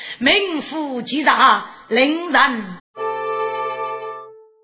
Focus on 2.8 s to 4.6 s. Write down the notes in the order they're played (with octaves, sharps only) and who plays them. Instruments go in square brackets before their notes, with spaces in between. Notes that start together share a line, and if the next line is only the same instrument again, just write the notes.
[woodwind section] C3 A5 D6 [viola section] A4